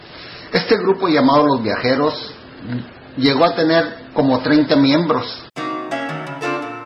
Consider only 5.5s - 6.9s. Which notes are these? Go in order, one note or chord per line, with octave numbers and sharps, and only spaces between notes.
C3 F#3 A#3 D#4
A#3 C#4 E5
D#3 F#3 A3
C#3
C4 D4 F4 A4 A#4
A#2